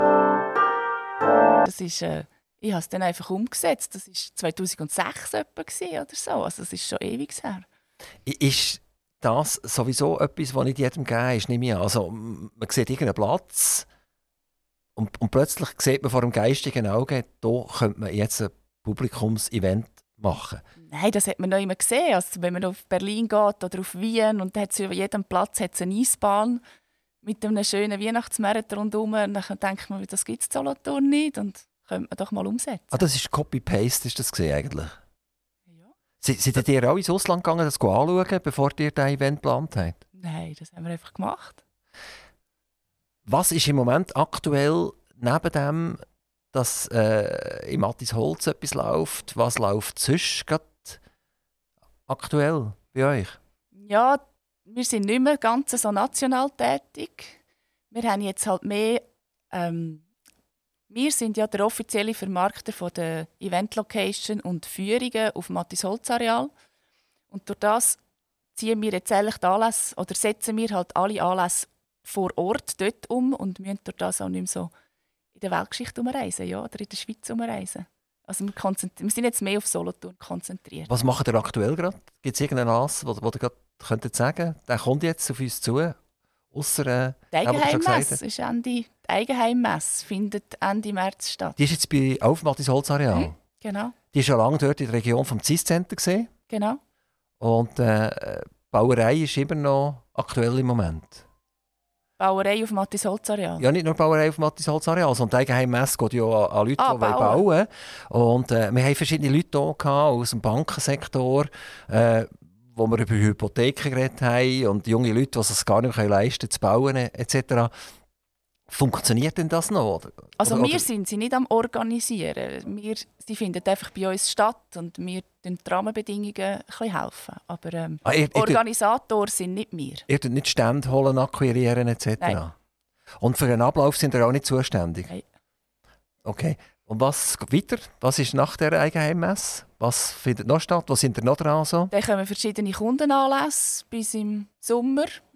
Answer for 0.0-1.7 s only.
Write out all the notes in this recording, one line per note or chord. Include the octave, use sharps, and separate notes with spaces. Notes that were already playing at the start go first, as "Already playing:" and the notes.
Already playing: C3 G3 D4 A4 C5
G4 A#4
A2 E3 A#3 D4 A4 C5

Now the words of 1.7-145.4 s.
Das ist äh, ich habe es dann einfach umgesetzt. Das war 2006 etwa oder so. Also das ist schon ewig her. Ist das sowieso etwas, was nicht jedem gegeben ist, nehme ich an. Also man sieht irgendeinen Platz und, und plötzlich sieht man vor dem geistigen Auge, da könnte man jetzt ein Publikumsevent machen. Nein, das hat man noch immer gesehen. Also, wenn man auf Berlin geht oder auf Wien und hat über jedem Platz hat's eine Eisbahn mit einem schönen Weihnachtsmärkten rundherum, dann denkt man, das gibt es Solothurn nicht und könnte man doch mal umsetzen. Ah, das ist Copy-Paste, ist das gesehen eigentlich? Seid ihr auch ins Ausland gegangen, das anschauen, bevor ihr das Event geplant habt? Nein, das haben wir einfach gemacht. Was ist im Moment aktuell neben dem, dass äh, im Mattis Holz etwas läuft, was läuft sonst gerade aktuell bei euch? Ja, wir sind nicht mehr ganz so national tätig. Wir haben jetzt halt mehr ähm, wir sind ja der offizielle Vermarkter von der Event Location und Führungen auf dem Mattis Holz Areal. Und durch das ziehen wir jetzt eigentlich die Anlässe, oder setzen wir halt alle Anlässe vor Ort dort um und müssen durch das auch nicht mehr so in der Weltgeschichte umreisen, ja, oder in der Schweiz umreisen. Also wir, wir sind jetzt mehr auf Solothurn konzentriert. Was macht ihr aktuell gerade? Gibt es irgendeinen Anlass, wo, wo ihr gerade könntet sagen, der kommt jetzt auf uns zu? Ausser, äh, die Eigenheimmesse ist Ende, die Eigenheimmesse findet Ende März statt. Die ist jetzt bei Aufmatt ins Holzareal? Mhm, genau. Die ist schon lange dort in der Region vom CIS-Center gesehen. Genau. Und äh, Bauerei ist immer noch aktuell im Moment. Bauerei auf Mattis Holzareal? Ja, nicht nur Bauerei auf Mattis Holzareal, sondern die Eigenheimmesse geht ja an, an Leute, ah, die bauen. bauen Und äh, wir haben verschiedene Leute hier aus dem Bankensektor, äh, wo wir über Hypotheken geredet haben und junge Leute, die es gar nicht mehr leisten können, zu bauen etc. Funktioniert denn das noch? Oder? Also oder, wir oder? sind sie nicht am Organisieren. Wir, sie finden einfach bei uns statt und wir den die Rahmenbedingungen ein helfen. Aber ähm, ah, ihr, Organisator ihr, sind nicht wir. Ihr tut nicht Stände holen, akquirieren etc.? Nein. Und für den Ablauf sind ihr auch nicht zuständig? Nein. Okay. Und was weiter? Was ist nach der Eigenheimmesse? Was findet noch statt? Was sind ihr noch dran? So? Dann kommen verschiedene Kundenanlässe bis im Sommer.